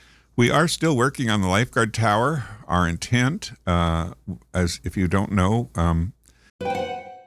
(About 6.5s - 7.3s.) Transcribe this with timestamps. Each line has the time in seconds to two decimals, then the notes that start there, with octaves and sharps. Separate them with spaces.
6.61 B4
6.65 G5
6.70 C5
6.75 F#5